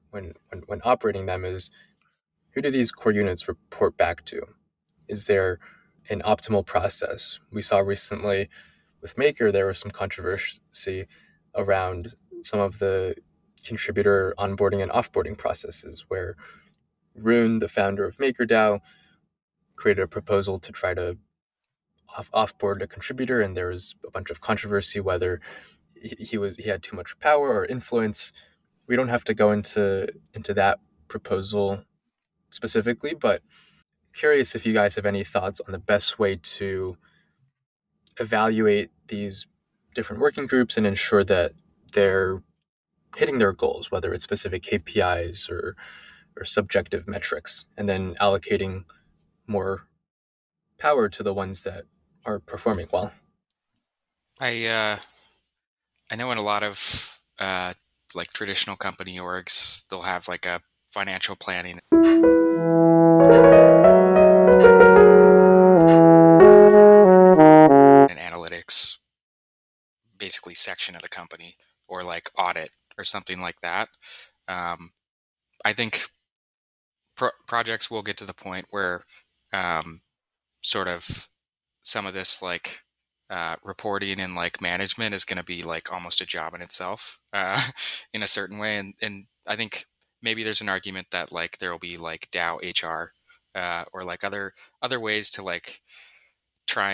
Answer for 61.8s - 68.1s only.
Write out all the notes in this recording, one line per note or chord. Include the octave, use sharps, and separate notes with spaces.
E4
B4
E3
C#5
A#4
B4
C#5
D#5
F#3 E5
D#5
B4
A#4
A#4
G#4
E3
G#3 F#4
G#3
F#3
D#3
C#3